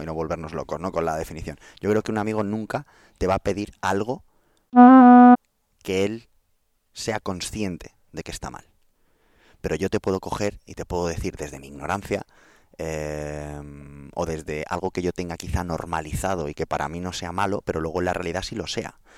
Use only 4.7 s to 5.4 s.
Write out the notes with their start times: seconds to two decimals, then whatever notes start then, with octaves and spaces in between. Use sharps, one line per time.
4.76 B3
4.89 C4
5.02 B3